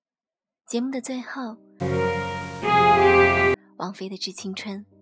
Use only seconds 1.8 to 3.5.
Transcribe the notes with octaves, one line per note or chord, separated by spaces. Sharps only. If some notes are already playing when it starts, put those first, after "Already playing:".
Already playing: F#2 C#3 F3
A#4
F2 C3 F3 G#4
G4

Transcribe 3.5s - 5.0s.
王菲的《致青春》